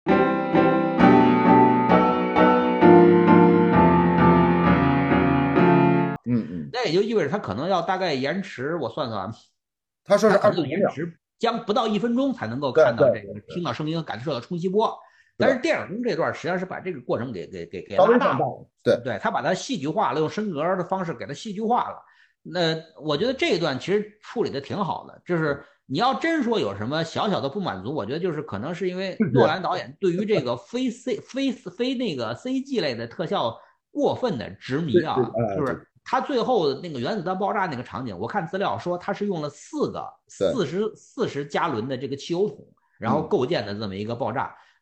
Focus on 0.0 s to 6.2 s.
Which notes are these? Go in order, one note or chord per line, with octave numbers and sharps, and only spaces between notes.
E3 G3 C4
E3 G3 C4
B2 F#3 A3 D4 G4
B2 F#3 A3 D4 G4
F#3 B3 D#4 F#4 A4
F#3 B3 D#4 F#4 A4
G#2 F3 A#3 D4 F4
G#2 F3 A#3 D4 F4
E2 C3 F3 A3
E2 C3 F3 A3
E2 C#3 F#3
E2 C#3 F#3
C#3 F3 A3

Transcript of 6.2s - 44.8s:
嗯嗯。那也就意味着它可能要大概延迟，我算算，他说是二十延迟将不到一分钟才能够看到这个听到声音和感受到冲击波。但是电影中这段实际上是把这个过程给给给给拉大了。对。对，他把它戏剧化了，用升格的方式给它戏剧化了。那我觉得这一段其实处理的挺好的，就是你要真说有什么小小的不满足，我觉得就是可能是因为诺兰导演对于这个非 C 非非那个 CG 类的特效 过分的执迷啊，就是他最后那个原子弹爆炸那个场景，我看资料说他是用了四个四十四十加仑的这个汽油桶，然后构建的这么一个爆炸，